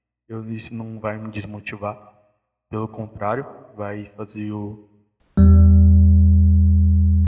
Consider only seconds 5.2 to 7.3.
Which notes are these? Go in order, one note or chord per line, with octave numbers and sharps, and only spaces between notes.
E2 G3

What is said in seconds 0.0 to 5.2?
eu, isso não vai me desmotivar. Pelo contrário, vai fazer o